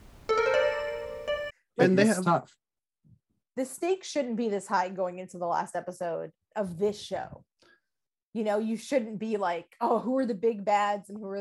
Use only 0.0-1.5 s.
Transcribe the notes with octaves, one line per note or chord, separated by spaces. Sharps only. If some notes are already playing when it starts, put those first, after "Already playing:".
A4
A#4
C5
D5
D5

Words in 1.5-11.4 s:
and And they have- tough the stakes shouldn't be this high going into the last episode of this show. You know, you shouldn't be like, oh, who are the big bads and who are